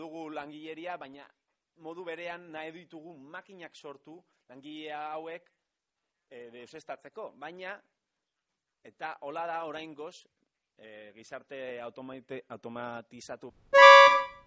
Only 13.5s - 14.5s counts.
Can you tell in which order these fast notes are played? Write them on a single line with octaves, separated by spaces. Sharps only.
C#5 B5 D6